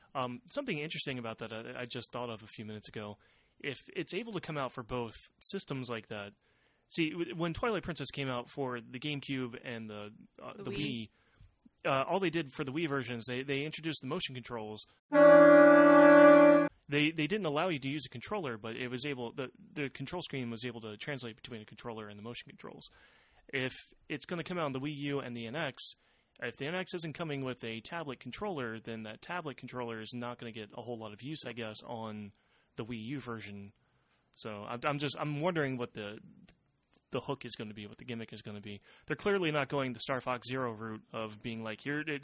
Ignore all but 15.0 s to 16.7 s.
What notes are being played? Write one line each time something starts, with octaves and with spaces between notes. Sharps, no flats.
E3 C#4 D4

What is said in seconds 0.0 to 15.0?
Um, something interesting about that I, I just thought of a few minutes ago. If it's able to come out for both systems like that, see when Twilight Princess came out for the GameCube and the uh, the, The Wii. Wii. Uh, all they did for the Wii versions, they they introduced the motion controls.